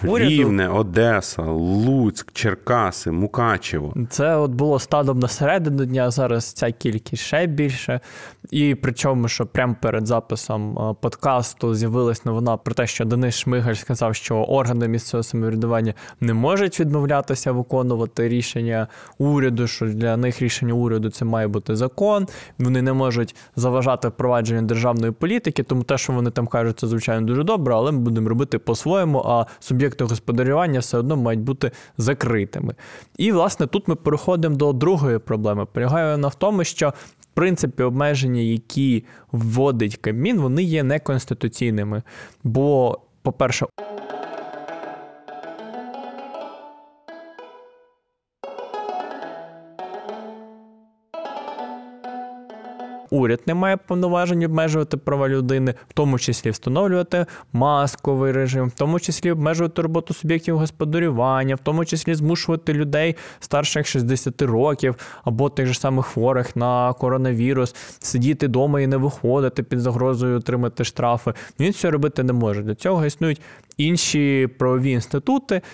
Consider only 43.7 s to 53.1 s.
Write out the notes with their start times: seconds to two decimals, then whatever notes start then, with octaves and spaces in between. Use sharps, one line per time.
43.78 G#3
43.98 C#3
44.10 D3
44.23 E3
44.33 E3
44.38 D3
44.53 D3
44.68 E3
44.83 D3
45.28 D3
45.43 E3
45.59 A3
45.74 B3
45.94 C#4
46.03 B3
46.18 C#4
46.34 E4
46.41 D4
47.08 E4
47.39 B4
48.44 C#5
48.58 B4
48.74 G#4
48.89 F#4
49.00 D4
49.11 C#4
49.22 E3
49.79 F#3
49.94 G#3
50.09 A3
51.14 E4
51.25 C#4
51.36 D4
51.48 D4
51.59 B3
52.04 B3
52.50 A3
52.64 B3
52.79 B3